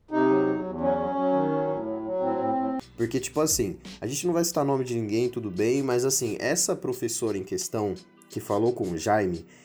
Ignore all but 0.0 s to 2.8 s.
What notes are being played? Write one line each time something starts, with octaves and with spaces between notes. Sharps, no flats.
C3 D#4
F#3
E2
E2
F#3 C#4
F#3
F#3
D#3
F#3
A2
F#3
F#3
A2 C4
A2
A2